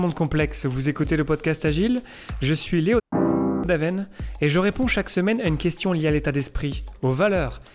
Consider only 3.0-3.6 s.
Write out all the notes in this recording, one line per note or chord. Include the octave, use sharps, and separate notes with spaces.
F2 C#3 E3 G3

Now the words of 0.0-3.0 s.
monde complexe. Vous écoutez le podcast Agile, je suis Léo